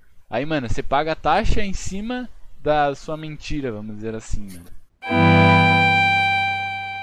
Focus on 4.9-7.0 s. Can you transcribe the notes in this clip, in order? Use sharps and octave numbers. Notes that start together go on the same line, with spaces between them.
G2 E3 B3 E4 G5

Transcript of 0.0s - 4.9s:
Aí, mano, você paga a taxa em cima da sua mentira, vamos dizer assim, mano.